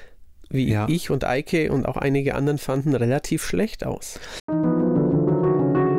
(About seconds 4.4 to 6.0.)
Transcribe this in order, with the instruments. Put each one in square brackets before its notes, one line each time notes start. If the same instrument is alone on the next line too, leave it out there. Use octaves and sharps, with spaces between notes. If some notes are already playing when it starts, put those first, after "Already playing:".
[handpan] E3 [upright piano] D#4
[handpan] F3 [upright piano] B3
[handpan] F#3 [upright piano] B3
[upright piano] D3 [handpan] F3
[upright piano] D3 [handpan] E3
[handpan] D#3 [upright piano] F#3
[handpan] D3 [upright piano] F#4
[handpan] C#3 [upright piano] C#4
[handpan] D3 [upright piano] F#4